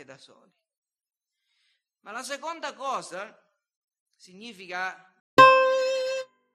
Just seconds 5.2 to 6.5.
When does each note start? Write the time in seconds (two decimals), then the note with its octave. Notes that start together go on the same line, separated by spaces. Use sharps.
5.38 C5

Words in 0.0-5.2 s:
da soli. Ma la seconda cosa significa